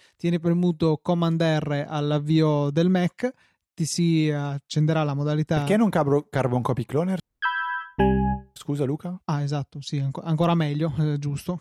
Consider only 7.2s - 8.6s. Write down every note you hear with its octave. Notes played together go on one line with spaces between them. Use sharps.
B5 E6 G6 G#6
C2 C3 G3 G#5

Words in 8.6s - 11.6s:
Scusa, Luca? Ah, esatto, sì, anco, ancora meglio, eh, giusto.